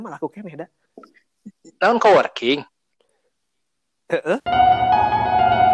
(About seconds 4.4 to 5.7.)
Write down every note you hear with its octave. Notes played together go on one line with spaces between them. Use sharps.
F5
F#5
F#5
G#5
G#5
F#5
F5
F#5